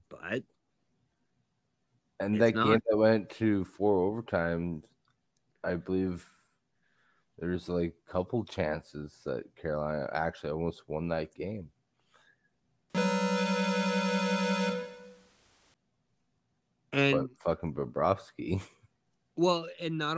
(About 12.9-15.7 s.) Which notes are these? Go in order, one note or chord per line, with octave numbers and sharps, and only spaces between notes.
F#3 G3 B4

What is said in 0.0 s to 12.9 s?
But And that not. game that went to four overtimes, I believe there's like a couple chances that Carolina actually almost won that game.